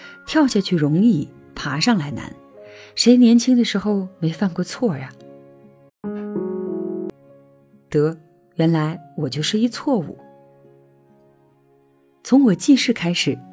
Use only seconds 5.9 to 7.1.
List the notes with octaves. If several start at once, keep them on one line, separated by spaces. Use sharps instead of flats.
G#3
F#3
E3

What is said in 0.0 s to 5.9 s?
跳下去容易。”爬上来难，谁年轻的时候没犯过错呀？